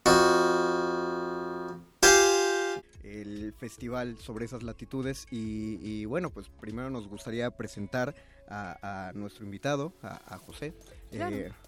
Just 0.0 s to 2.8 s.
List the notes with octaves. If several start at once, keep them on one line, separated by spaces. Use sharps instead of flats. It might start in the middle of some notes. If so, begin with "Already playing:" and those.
F2 F#4
F4 G4 C5 G#5 C6